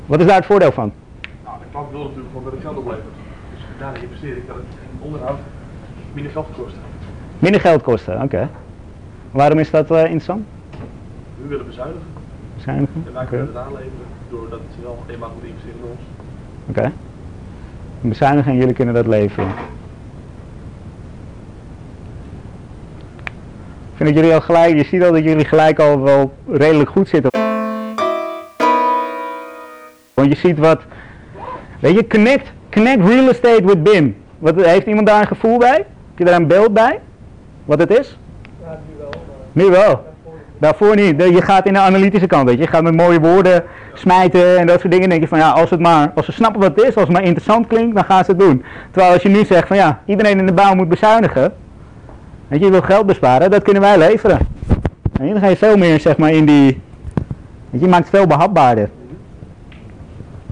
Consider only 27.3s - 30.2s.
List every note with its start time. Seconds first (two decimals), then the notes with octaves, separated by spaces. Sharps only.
27.34 A3 C4
27.98 E4 F#4 D#5 D6
28.60 B3 D#4 E4 A#4 C#5 B5